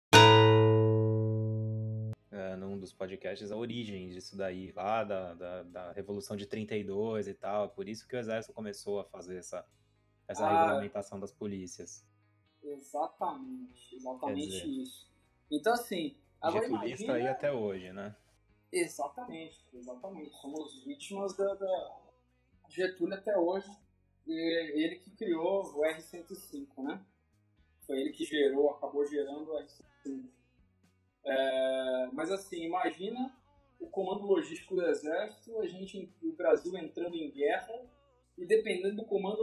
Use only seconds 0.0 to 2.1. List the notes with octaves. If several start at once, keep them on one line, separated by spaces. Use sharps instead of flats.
A2 B4 A#5